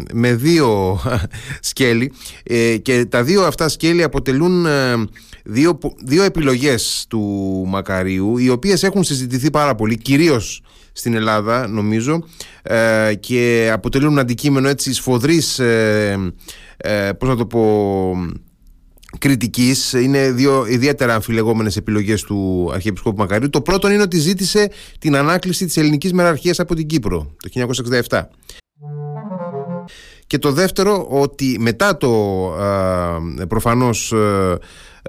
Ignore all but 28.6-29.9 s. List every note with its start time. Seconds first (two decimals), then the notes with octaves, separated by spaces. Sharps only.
28.78 D3
29.13 A3
29.22 G#3
29.29 F#3
29.36 F3
29.51 C#3
29.66 F3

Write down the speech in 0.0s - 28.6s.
με δύο σκέλη ε, και τα δύο αυτά σκέλη αποτελούν ε, δύο, δύο επιλογές του Μακαρίου οι οποίες έχουν συζητηθεί πάρα πολύ κυρίως στην Ελλάδα νομίζω και αποτελούν αντικείμενο έτσι σφοδρής πώς να το πω κριτικής. Είναι δύο ιδιαίτερα αμφιλεγόμενες επιλογές του Αρχιεπισκόπου Μακαρίου. Το πρώτο είναι ότι ζήτησε την ανάκληση της ελληνικής μεραρχίας από την Κύπρο το 1967.